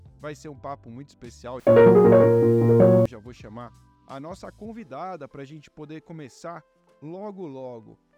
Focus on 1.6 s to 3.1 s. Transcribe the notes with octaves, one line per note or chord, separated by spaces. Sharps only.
A#2 C#5
A#4
F#3
G#4
A#2 A#4
C#5
A#2 A#4
A#2
A#2
A#4
F#3 C#5